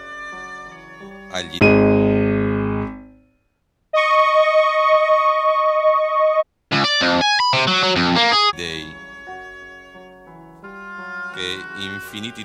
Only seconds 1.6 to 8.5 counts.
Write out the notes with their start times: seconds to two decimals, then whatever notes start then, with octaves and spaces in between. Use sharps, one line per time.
1.61 G#1 G#3 D#7
3.93 D#5 C#6
6.72 C#2
6.84 D5
7.00 F2
7.21 G#5
7.40 B5
7.53 C3
7.67 F#3
7.83 F#3
7.96 F2
8.16 A#3
8.32 G#4